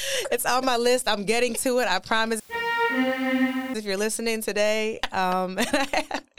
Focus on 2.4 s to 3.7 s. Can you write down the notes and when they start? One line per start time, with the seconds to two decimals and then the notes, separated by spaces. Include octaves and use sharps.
2.52 A#4
2.93 C4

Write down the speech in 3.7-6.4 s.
If you're listening today, um,